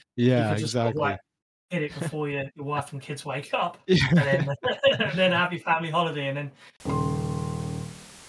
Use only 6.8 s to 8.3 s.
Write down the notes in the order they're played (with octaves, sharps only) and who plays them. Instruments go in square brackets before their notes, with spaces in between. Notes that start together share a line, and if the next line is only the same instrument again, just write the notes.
[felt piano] D#1 C#3 C6